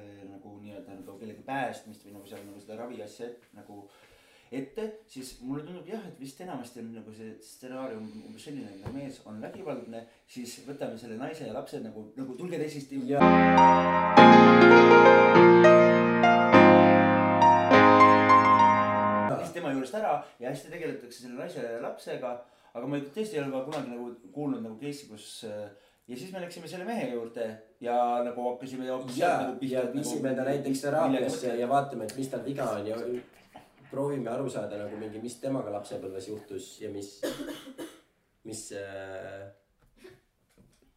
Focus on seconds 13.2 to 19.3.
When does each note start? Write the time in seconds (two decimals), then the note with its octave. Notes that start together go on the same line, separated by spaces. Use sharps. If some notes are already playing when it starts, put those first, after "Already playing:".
Already playing: F2 F3 G#3 C4
13.57 A#5
14.17 A#2 F3 G#3 C4 G#5
14.32 G#4
14.46 F4
14.61 F4
14.71 A#4
14.76 G#4
14.91 A#4
15.05 C5
15.35 A#2 F3 A#3
15.64 D#5
16.23 F5
16.53 G#2 F3 C4
17.42 A#5
17.71 G#2 G#3 C4
18.00 C6
18.29 C6
18.45 C6
18.59 A#5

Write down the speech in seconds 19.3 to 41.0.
tema juurest ära ja hästi tegeletakse selle naise ja lapsega. aga ma tõesti ei ole ka kunagi nagu kuulnud nagu case'i, kus äh, ja siis me läksime selle mehe juurde ja nagu hakkasime. ja, nagu ja viisime ta näiteks teraapiasse ja vaatame, et mis tal viga on ja proovime aru saada nagu mingi, mis temaga lapsepõlves juhtus ja mis, mis äh....